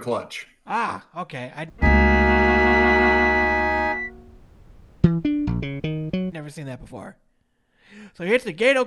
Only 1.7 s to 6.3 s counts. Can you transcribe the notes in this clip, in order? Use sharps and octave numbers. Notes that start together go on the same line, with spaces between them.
C#2 A3 A#3 D#4 F#4 G#5 B6
E3
D4
A#1
C#3
D#3
F#3